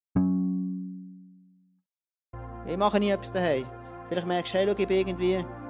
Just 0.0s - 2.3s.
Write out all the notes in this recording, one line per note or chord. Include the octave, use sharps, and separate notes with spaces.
F#3 C#4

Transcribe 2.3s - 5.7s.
Ich mache nie etwas daheim. Vielleicht merkst du, hey, ich bin irgendwie,